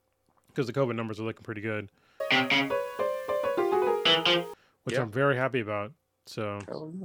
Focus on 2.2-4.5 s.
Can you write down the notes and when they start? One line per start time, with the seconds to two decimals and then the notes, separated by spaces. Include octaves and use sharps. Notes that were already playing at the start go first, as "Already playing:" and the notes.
Already playing: C#5 D#5
2.32 C3
2.51 C#3
2.70 B4 C#5
2.99 C5 D5
3.28 C5 D5
3.43 B4 C#5
3.57 F4 G4
3.72 F#4 G#4
3.82 B4
3.86 G#4 A#4
4.06 E3
4.26 F3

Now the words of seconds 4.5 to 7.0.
which Yeah. I'm very happy about. So